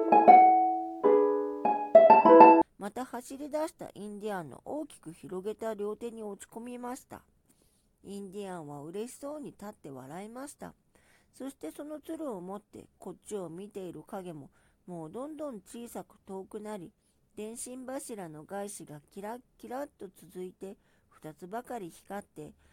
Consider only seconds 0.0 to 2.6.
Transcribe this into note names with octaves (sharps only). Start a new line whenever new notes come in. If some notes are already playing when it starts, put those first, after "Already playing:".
Already playing: E4 A4
G#5
F#5
D4 G#4 B4
G#5
E5
A5
E4 B4 B5
A5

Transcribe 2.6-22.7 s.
また走り出したインディアンの大きく広げた両手に落ち込みました。インディアンは嬉しそうに立って笑いました。そしてその鶴を持ってこっちを見ている影ももうどんどん小さく遠くなり、電信柱の外紙がキラッキラッと続いて 2つばかり光って、